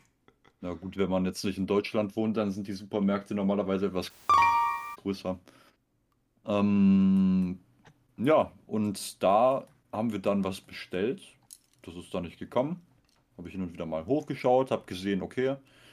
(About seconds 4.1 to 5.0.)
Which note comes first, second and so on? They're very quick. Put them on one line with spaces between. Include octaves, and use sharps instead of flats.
D6 C#6 A#5 D7